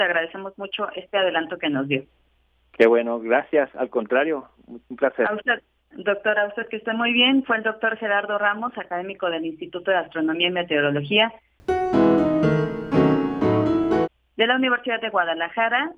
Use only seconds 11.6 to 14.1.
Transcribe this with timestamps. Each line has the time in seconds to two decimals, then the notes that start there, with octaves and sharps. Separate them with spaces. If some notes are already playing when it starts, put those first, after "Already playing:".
11.68 F#4
11.93 C3 E3 G#3 E4
12.18 D#4
12.43 D#3 A3
12.92 C3 D#3 F#3 A3 C#4
13.41 A2 F#3 A3 D#4
13.66 E4
13.91 E3 A3 F#4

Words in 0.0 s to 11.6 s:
agradecemos mucho este adelanto que nos dio. Qué bueno, gracias. Al contrario, un placer. A usted. Doctora, usted que esté muy bien. Fue el doctor Gerardo Ramos, académico del Instituto de Astronomía y Meteorología